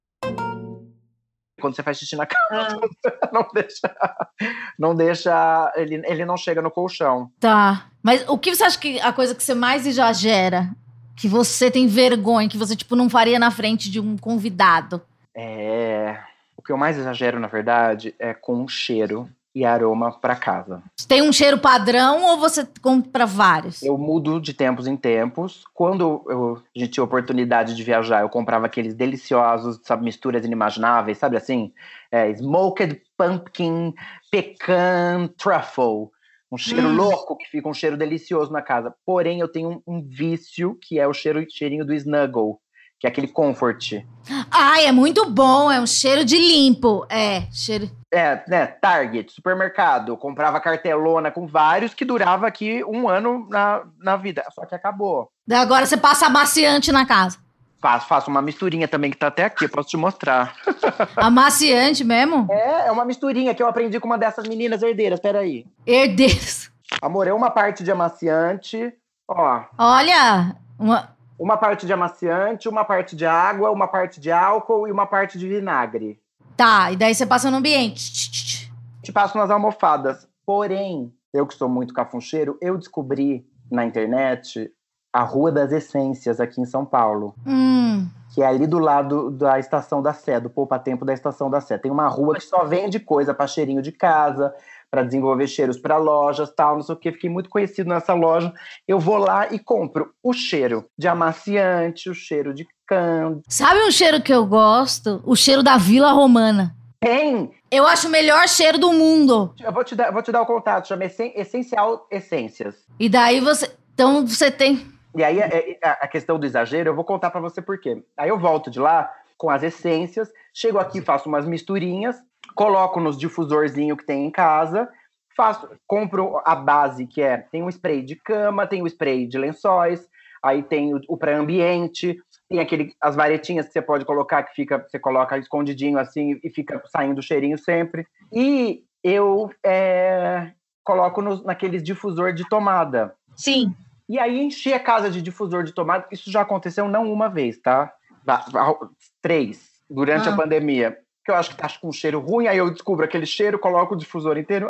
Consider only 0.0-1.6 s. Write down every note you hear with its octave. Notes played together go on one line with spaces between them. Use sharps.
A#2 F#3 A3 C5
A#4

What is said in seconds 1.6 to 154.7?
quando você faz xixi na cama, não deixa, não deixa, ele, ele não chega no colchão. Tá. Mas o que você acha que a coisa que você mais exagera? Que você tem vergonha, que você, tipo, não faria na frente de um convidado? É, o que eu mais exagero, na verdade, é com cheiro e aroma para casa. Tem um cheiro padrão ou você compra vários? Eu mudo de tempos em tempos. Quando eu, a gente tinha oportunidade de viajar, eu comprava aqueles deliciosos, sabe, misturas inimagináveis, sabe assim? É, smoked pumpkin, pecan truffle. Um cheiro Hum. louco que fica um cheiro delicioso na casa. Porém, eu tenho um, um vício que é o cheiro, cheirinho do snuggle, que é aquele comfort. Ai, é muito bom, é um cheiro de limpo. É, cheiro. É, né, Target, supermercado, eu comprava cartelona com vários que durava aqui um ano na, na vida, só que acabou. Daí Agora você passa amaciante na casa. Faço, faço uma misturinha também que tá até aqui, eu posso te mostrar. Amaciante mesmo? É, é uma misturinha que eu aprendi com uma dessas meninas herdeiras, peraí. Herdeiros. Amor, é uma parte de amaciante, ó, Olha, uma- uma parte de amaciante, uma parte de água, uma parte de álcool e uma parte de vinagre. tá. E daí você passa no ambiente. Te passo nas almofadas. Porém, eu que sou muito cafuncheiro, eu descobri na internet a Rua das Essências, aqui em São Paulo. Hum. Que é ali do lado da Estação da Sé, do Poupa Tempo da Estação da Sé. Tem uma rua que só vende coisa para cheirinho de casa, para desenvolver cheiros para lojas, tal, não sei o que. Fiquei muito conhecido nessa loja. Eu vou lá e compro o cheiro de amaciante, o cheiro de cândido. Sabe um cheiro que eu gosto? O cheiro da Vila Romana. Tem! Eu acho o melhor cheiro do mundo. Eu vou te dar, vou te dar o contato, chama Essen- Essencial Essências. E daí você. Então você tem. E aí, é- é- a questão do exagero, eu vou contar pra você por quê. Aí eu volto de lá com as essências, chego aqui, faço umas misturinhas, coloco nos difusorzinho que tem em casa, faço, compro a base que é, tem um spray de cama, tem o spray de lençóis, aí tem o, o pré-ambiente, tem aquele, as varetinhas que você pode colocar, que fica, você coloca escondidinho assim e fica saindo o cheirinho sempre. E eu é, coloco nos, naqueles difusor de tomada. Sim. E aí enchi a casa de difusor de tomada. Isso já aconteceu não uma vez, tá? Três, durante Ah. a pandemia. Que eu acho que tá com um cheiro ruim, aí eu descubro aquele cheiro, coloco o difusor inteiro.